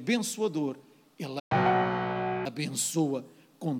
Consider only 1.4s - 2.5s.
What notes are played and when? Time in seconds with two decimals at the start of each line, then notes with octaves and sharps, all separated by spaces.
1.51 B1 B2 F#3 G5
1.66 F#5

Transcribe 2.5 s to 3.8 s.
abençoa com